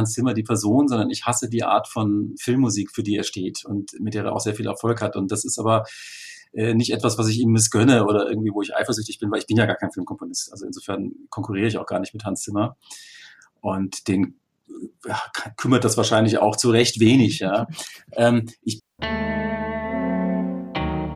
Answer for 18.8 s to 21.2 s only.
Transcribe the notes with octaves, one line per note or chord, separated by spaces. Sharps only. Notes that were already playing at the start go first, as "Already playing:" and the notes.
D#2 G#3 A3
F#3 A#3 C4
D2 D3 D#3 F#3 A#3